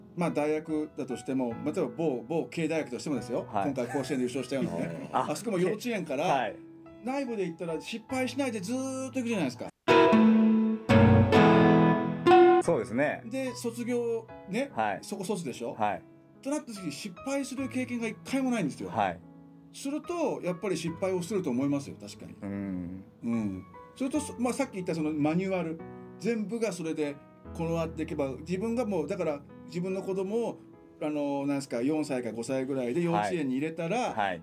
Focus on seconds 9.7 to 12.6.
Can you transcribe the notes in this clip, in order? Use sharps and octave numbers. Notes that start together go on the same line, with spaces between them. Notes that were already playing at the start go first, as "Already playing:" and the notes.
E4 F#4 A#4 B4
A3
B1 G2 A3 A#3 C#5
E3 G#3 A#3 B3 E4 A4
F4 F#5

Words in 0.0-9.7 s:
まあ大学だとしても例えば某某経大学としてもですよ、はい。今回甲子園で優勝したようなね。ああそこも幼稚園から、はい内部で言ったら失敗しないでずーっといくじゃないですか。